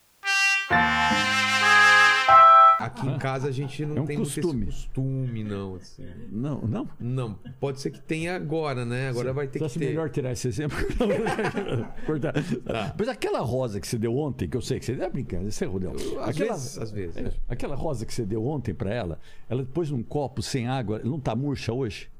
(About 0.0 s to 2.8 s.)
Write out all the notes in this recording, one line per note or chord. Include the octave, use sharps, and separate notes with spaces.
G4
D#2 C4 A6
G#2
G#4
E5 G5 C6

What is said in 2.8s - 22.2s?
Aqui em casa a gente não É um tem costume. costume, não. assim. Não, não? Não, pode ser que tenha agora, né? Agora vai ter Você que acha ter. melhor tirar esse exemplo? Cortar. Mas aquela rosa que você deu ontem, que eu sei que você é brincando, você rodeu. Às Aquela, vezes, às vezes. é, aquela rosa que você deu ontem para ela, ela depois num copo sem água, não tá murcha hoje?